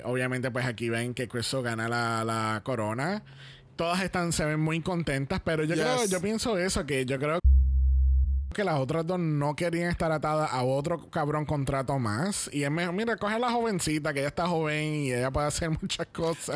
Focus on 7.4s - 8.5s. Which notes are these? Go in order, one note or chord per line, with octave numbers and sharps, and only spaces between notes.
C2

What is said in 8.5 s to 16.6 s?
que las otras dos no querían estar atadas a otro cabrón contrato más. Y es mejor, mira, coge a la jovencita, que ella está joven y ella puede hacer muchas cosas.